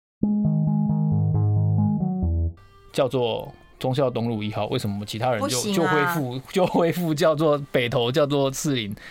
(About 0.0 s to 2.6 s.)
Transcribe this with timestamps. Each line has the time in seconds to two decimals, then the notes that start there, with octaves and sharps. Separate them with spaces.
0.23 G#3
0.44 D#3
0.67 G#3
0.89 D#3
1.12 G#2
1.34 G#2
1.56 D#3
1.78 G#3
2.00 F#3
2.22 E2